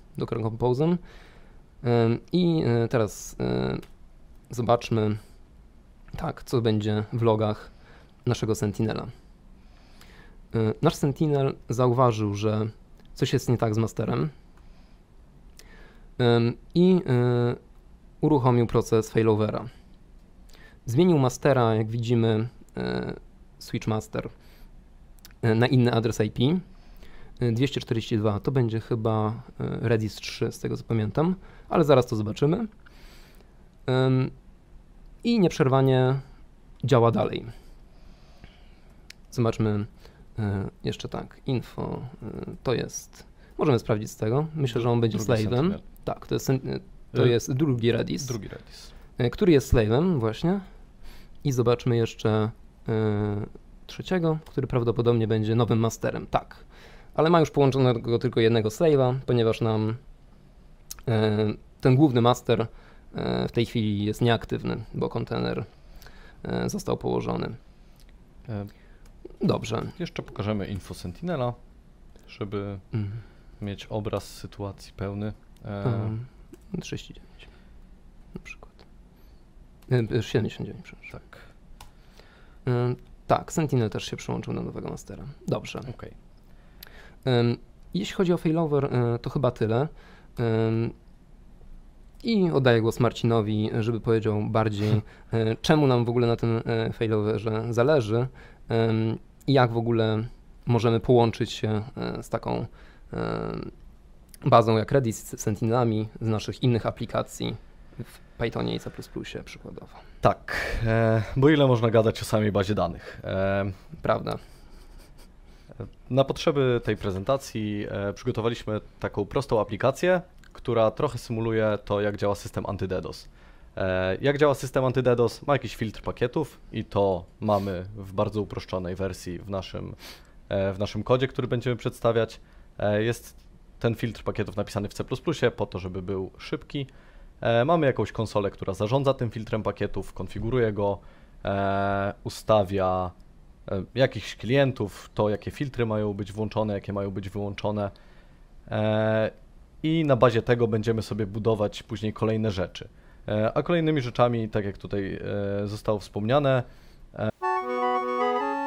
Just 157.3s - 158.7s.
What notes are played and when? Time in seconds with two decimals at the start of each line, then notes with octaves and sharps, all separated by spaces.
157.42 F#4 A5
157.56 C#6
157.62 B3
157.69 C#6
157.81 F#4 B5
157.94 C#6
158.01 B3
158.07 C#6
158.20 G#4 B5
158.35 B5
158.39 C#4 A5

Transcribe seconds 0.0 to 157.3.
do Composem e, i e, teraz zobaczmy tak, co będzie w logach naszego Sentinela. Nasz Sentinel zauważył, że coś jest nie tak z masterem i uruchomił proces failovera. Zmienił mastera, jak widzimy, switch master E, na inny adres IP. 242 e, to będzie chyba e, Redis 3, z tego co pamiętam, ale zaraz to zobaczymy. I nieprzerwanie działa dalej. Zobaczmy jeszcze tak. Info to jest. Możemy sprawdzić z tego. Myślę, że on będzie slave'em. Tak, to jest, to jest drugi Redis. Drugi Redis. Który jest slave'em, właśnie. I zobaczmy jeszcze trzeciego, który prawdopodobnie będzie nowym masterem. Tak, ale ma już połączonego tylko jednego slave'a, ponieważ nam e, ten główny master e, w tej chwili jest nieaktywny, bo kontener e, został położony. Dobrze. Jeszcze pokażemy info Sentinela, żeby mhm. mieć obraz sytuacji pełny. E, 39 na przykład. 79, e, przepraszam. Tak. E, tak, Sentinel też się przyłączył na nowego mastera. Dobrze. Okay. Jeśli chodzi o failover, to chyba tyle. I oddaję głos Marcinowi, żeby powiedział bardziej, e, czemu nam w ogóle na tym e, failoverze zależy i jak w ogóle możemy połączyć się z taką bazą jak Redis z Sentinelami z naszych innych aplikacji w Pythonie i C++ przykładowo. Tak, e, bo ile można gadać o samej bazie danych? E, Prawda. Na potrzeby tej prezentacji e, przygotowaliśmy taką prostą aplikację, która trochę symuluje to, jak działa system antyDDoS. E, jak działa system antyDDoS? Ma jakiś filtr pakietów i to mamy w bardzo uproszczonej wersji w naszym, e, w naszym kodzie, który będziemy przedstawiać. E, jest ten filtr pakietów napisany w C++ po to, żeby był szybki mamy jakąś konsolę, która zarządza tym filtrem pakietów, konfiguruje go, ustawia jakichś klientów, to jakie filtry mają być włączone, jakie mają być wyłączone i na bazie tego będziemy sobie budować później kolejne rzeczy. A kolejnymi rzeczami, tak jak tutaj zostało wspomniane,